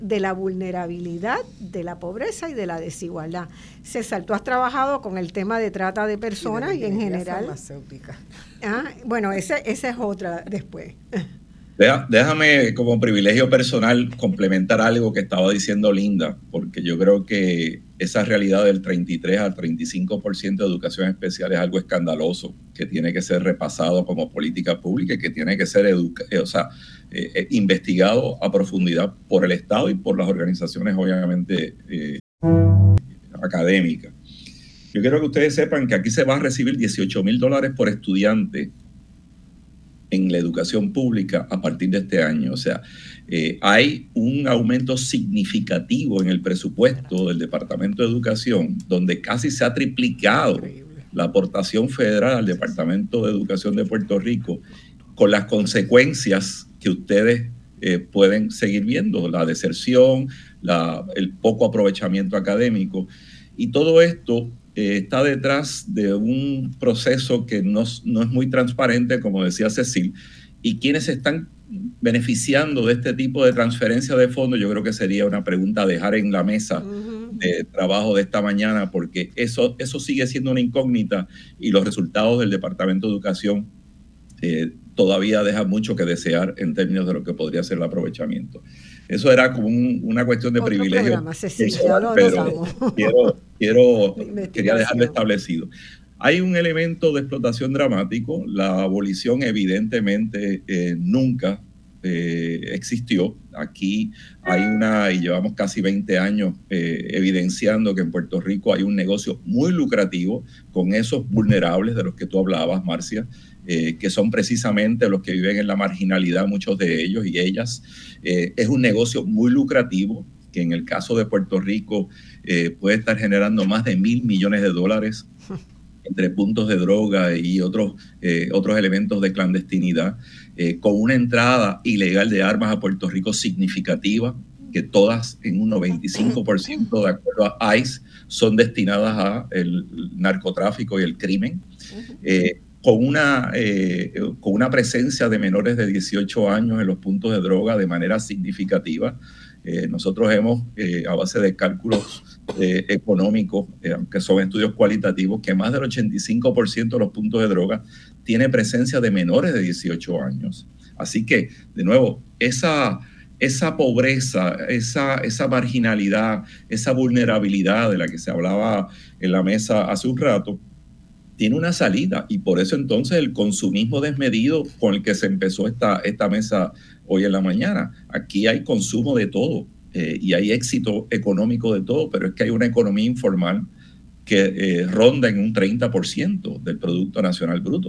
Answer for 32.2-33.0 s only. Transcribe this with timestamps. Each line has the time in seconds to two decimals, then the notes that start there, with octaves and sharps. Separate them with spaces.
32.44 G2 E3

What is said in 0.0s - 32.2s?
De la vulnerabilidad, de la pobreza y de la desigualdad. César, tú has trabajado con el tema de trata de personas y, en general. Farmacéutica. Ah, bueno, esa es otra después. Déjame como privilegio personal complementar algo que estaba diciendo Linda, porque yo creo que esa realidad del 33 al 35% de educación especial es algo escandaloso, que tiene que ser repasado como política pública y que tiene que ser eh, o sea, eh, eh, investigado a profundidad por el Estado y por las organizaciones, obviamente,